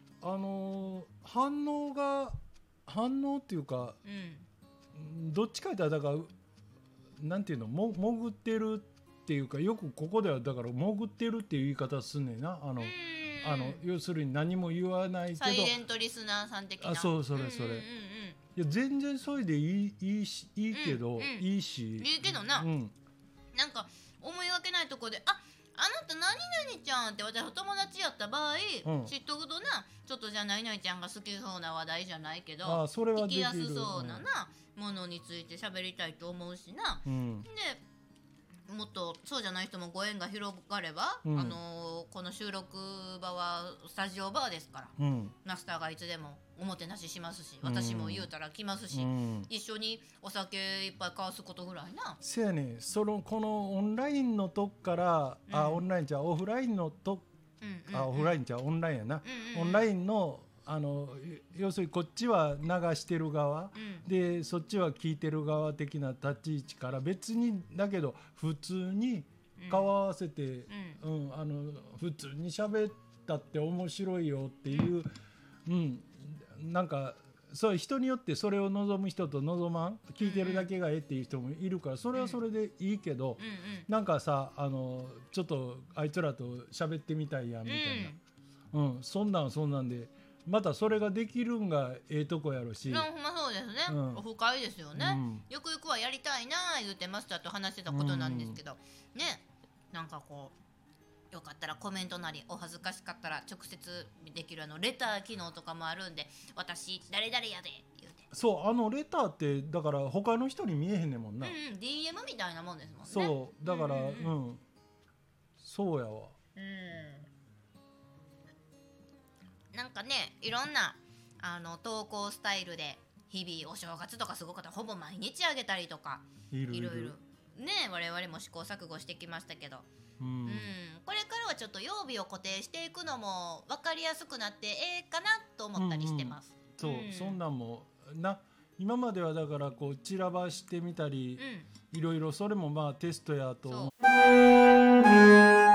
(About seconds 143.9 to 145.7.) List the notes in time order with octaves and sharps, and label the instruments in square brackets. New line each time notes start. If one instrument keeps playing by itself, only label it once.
[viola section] B3 [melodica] G5
[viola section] G#3 [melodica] G#5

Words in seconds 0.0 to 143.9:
らあのー反応が反応っていうかうん。どっちか言ったらだからなんていうのも潜ってるっていうかよくここではだから潜ってるっていう言い方すんねんなあの、うんあの要するに何も言わないけど。サイレントリスナーさん的な。あそうそれそれ。うんうんうん。うんいや全然それでいいいいしいいけど、うんうん。いいし、いいけどな、うん、なんか思いがけないとこで「ああなた何々ちゃん」って私お友達やった場合、うん。知っとくとなちょっとじゃあ何々ちゃんが好きそうな話題じゃないけどあそれは聞きやすそうなな、ものについて喋りたいと思うしな。うん、でもっとそうじゃない人もご縁が広がれば、うん。あのーこの収録場はスタジオバーですからうん。マスターがいつでもおもてなししますし私も言うたら来ますし、うん。一緒にお酒いっぱい交わすことぐらいな。せやねそのこのオンラインのとこから、あオンラインじゃうオフラインのとうんうんうん。あオフラインじゃうオンラインやな、うんうんうん。オンラインのあの要するにこっちは流してる側、うん。でそっちは聞いてる側的な立ち位置から別にだけど普通に顔合わせて、うん。あの普通に喋ったって面白いよっていう、うん、なんかそう人によってそれを望む人と望まん。聞いてるだけがええっていう人もいるからそれはそれでいいけど、うんうん。なんかさあのちょっとあいつらと喋ってみたいやんみたいな、うん。そんなんそんなんでまたそれができるんがええとこやろし、ほんまそうですね、うん。オフ会ですよね、うん。よくよくはやりたいなあ言うてマスターと話してたことなんですけど、ね。なんかこうよかったらコメントなりお恥ずかしかったら直接できるあのレター機能とかもあるんで私誰々やで 言うて、そうあのレターってだから他の人に見えへんねんもんな、うんうん DM みたいなもんですもんね。そうだからううんん、うん。そうやわ。うんなんかねいろんなあの投稿スタイルで日々お正月とかすごかったらほぼ毎日あげたりとかいろいろ。ね我々も試行錯誤してきましたけど、うん。うん、これからはちょっと曜日を固定していくのも分かりやすくなってええかなと思ったりしてます。そう、うん。そんなんもな今まではだからこう散らばしてみたり、うん。いろいろそれもまあテストやと思って。